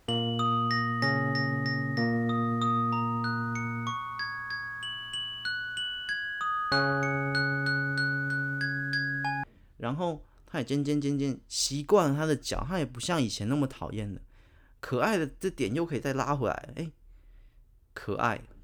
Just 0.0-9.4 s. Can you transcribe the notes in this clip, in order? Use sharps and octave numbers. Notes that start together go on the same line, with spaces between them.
A#2 A#3 F#7
D#6
A#6
C#3 C#4 A#6
A#6
A#6
A#2 A#3 A#6
D#6
D#6
A#5
F#6
C#7
C#6
G#6
G#6
F#7
F#7
F#6
F#7
G#6
D#6
C#3 C#4 F#6
C#7
F#6
F#6
F#6
F#6
G#6
G#6
G#5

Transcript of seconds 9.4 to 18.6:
然后他也渐渐渐渐习惯了他的脚，他也不像以前那么讨厌了。可爱的这点又可以再拉回来，哎，可爱，